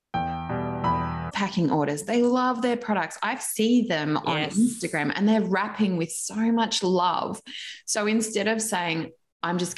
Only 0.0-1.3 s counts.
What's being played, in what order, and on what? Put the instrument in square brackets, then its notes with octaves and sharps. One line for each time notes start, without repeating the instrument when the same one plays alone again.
[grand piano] E2 G5
B2 G3
E2 B5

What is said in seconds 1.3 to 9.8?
packing orders. They love their products. I see them yes. on Instagram and they're wrapping with so much love. So instead of saying, I'm just